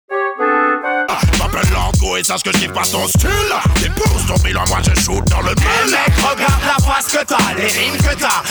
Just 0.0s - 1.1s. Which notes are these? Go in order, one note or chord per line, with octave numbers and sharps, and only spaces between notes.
G4 C#5
B3 C4 D4 F#4 G#4 A4
D4 C5 F#5